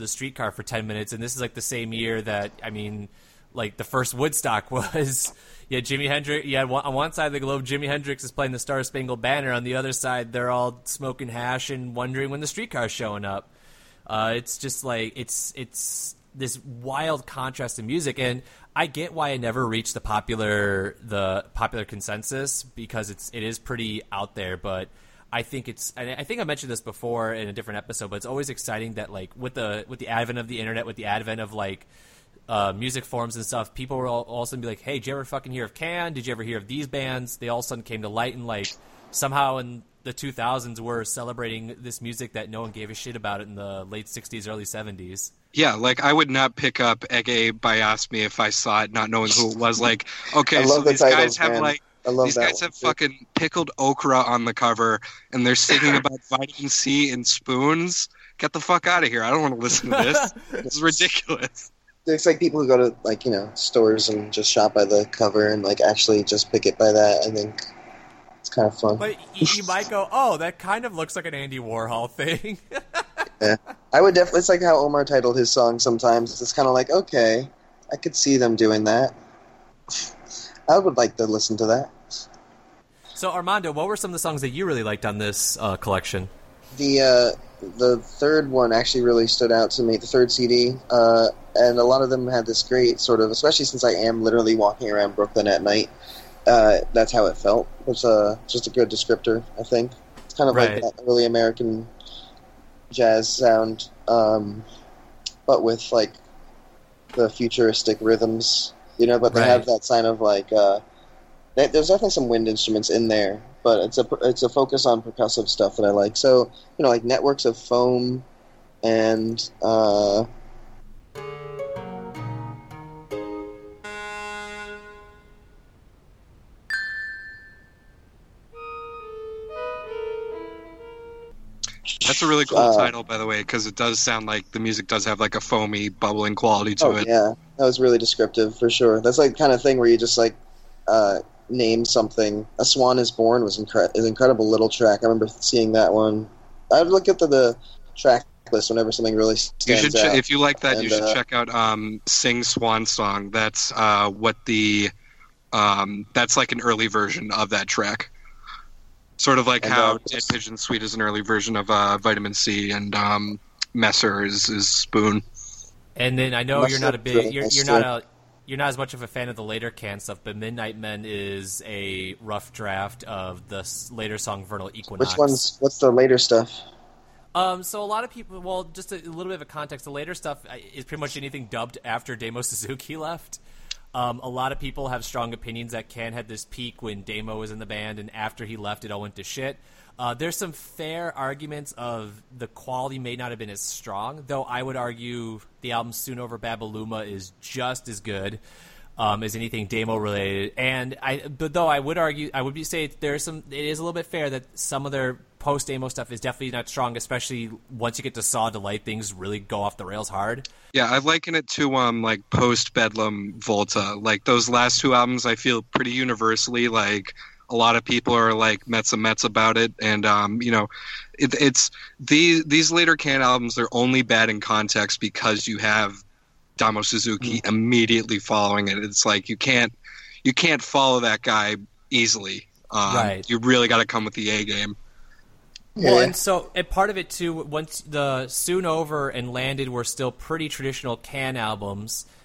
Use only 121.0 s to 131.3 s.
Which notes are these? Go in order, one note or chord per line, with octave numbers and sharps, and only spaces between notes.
D3 G#4
C#5
C3 F#3 A#3
A#2 C#3 D#4
D#3
D#4 G#4 C5
G#3
G6 A6
A#4 D#6
A4
B4 D#5
A4 A#4
E4
A#4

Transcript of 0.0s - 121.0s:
the streetcar for ten minutes?" And this is like the same year that I mean, like the first Woodstock was. Yeah, Jimi Hendrix. Yeah, on one side of the globe, Jimi Hendrix is playing the Star Spangled Banner. On the other side, they're all smoking hash and wondering when the streetcar's showing up. Uh, it's just like it's it's this wild contrast in music, and I get why it never reached the popular the popular consensus because it's it is pretty out there, but. I think it's, and I think I mentioned this before in a different episode, but it's always exciting that like with the with the advent of the internet, with the advent of like uh, music forms and stuff, people will all of a sudden be like, "Hey, did you ever fucking hear of Can? Did you ever hear of these bands?" They all of a sudden came to light, and like somehow in the 2000s we're celebrating this music that no one gave a shit about it in the late 60s, early 70s. Yeah, like I would not pick up Ege Bamyasi if I saw it, not knowing who it was. Like, okay, so the these guys have man. like these guys one, have too. fucking pickled okra on the cover, and they're singing about vitamin C and spoons. Get the fuck out of here! I don't want to listen to this. this is ridiculous. It's like people who go to like you know stores and just shop by the cover and like actually just pick it by that. I think it's kind of fun. But you, might go, "Oh, that kind of looks like an Andy Warhol thing." Yeah, I would definitely. It's like how Omar titled his song. Sometimes it's kind of like okay, I could see them doing that. I would like to listen to that. so, Armando, what were some of the songs that you really liked on this uh, collection? The uh, the third one actually really stood out to me. The third CD, uh, and a lot of them had this great sort of, especially since I am literally walking around Brooklyn at night. Uh, that's how it felt. It's uh, just a good descriptor. I think it's kind of Right. like that early American jazz sound, um, but with like the futuristic rhythms, you know. But they Right. have that sign of like uh, there- there's definitely some wind instruments in there, but it's a it's a focus on percussive stuff that I like. So you know, like networks of foam and uh,